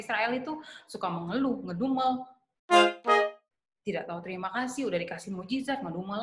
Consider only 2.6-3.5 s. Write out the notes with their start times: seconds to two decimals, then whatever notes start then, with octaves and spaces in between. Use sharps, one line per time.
2.71 G#3 F4 C5 F5
3.06 A#3 G#4 D#5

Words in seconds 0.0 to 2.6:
Israel itu suka mengeluh, ngedumel,